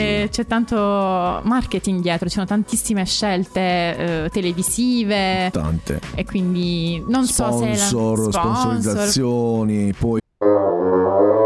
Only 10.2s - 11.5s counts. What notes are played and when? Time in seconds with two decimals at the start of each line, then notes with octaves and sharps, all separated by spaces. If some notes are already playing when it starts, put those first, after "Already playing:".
10.41 G#2
10.55 G2
10.67 F2
10.80 F#2
10.92 F#2
11.04 G2
11.17 G#2
11.30 A2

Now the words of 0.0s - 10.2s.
Eh, c'è tanto marketing dietro, ci sono tantissime scelte eh, televisive Tante. E quindi non so se Sponsor, la sponsorizzazioni, poi...